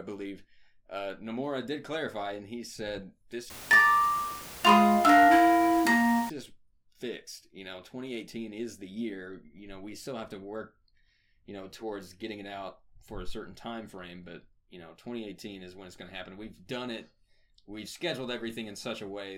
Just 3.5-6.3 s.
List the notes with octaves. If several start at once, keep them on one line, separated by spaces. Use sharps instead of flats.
A#5 D6 A6
G#3 F4 G#4 B5 C6 D#6 F7
D4 A#4 F5 E6
E4
A#3 A#5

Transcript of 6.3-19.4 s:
is fixed. You know, 2018 is the year. You know, we still have to work, you know, towards getting it out for a certain time frame, but you know, 2018 is when it's going to happen. We've done it. We've scheduled everything in such a way